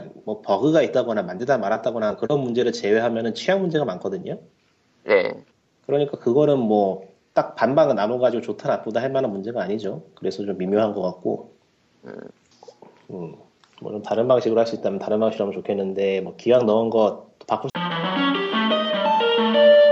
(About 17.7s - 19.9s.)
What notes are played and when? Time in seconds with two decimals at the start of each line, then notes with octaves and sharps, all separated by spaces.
17.76 F3
17.91 E3
18.04 F#3
18.16 C#4
18.35 G4
18.53 A3
18.71 D#5
18.94 G3
19.06 A5
19.20 A#4
19.38 A3
19.54 D5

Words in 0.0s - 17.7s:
뭐 버그가 있다거나 만들다 말았다거나 그런 문제를 제외하면은 취향 문제가 많거든요. 네. 그러니까 그거는 뭐 딱 반반을 나눠가지고 좋다 나쁘다 할 만한 문제가 아니죠. 그래서 좀 미묘한 것 같고, 음, 뭐좀 다른 방식으로 할 수 있다면 다른 방식으로 하면 좋겠는데 뭐 기왕 넣은 거 바꿀